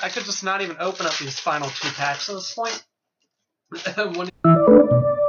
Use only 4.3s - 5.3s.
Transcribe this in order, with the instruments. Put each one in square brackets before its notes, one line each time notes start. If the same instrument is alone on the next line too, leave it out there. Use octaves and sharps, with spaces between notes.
[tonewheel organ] E3 E5
D5
A3 D4 B4
D5
B2